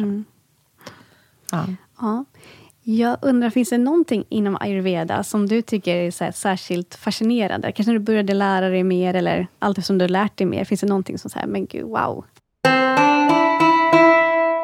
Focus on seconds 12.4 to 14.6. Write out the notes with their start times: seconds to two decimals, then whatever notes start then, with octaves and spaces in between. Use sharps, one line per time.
12.65 C4
12.97 D4
13.29 E4
13.60 E4
13.93 E4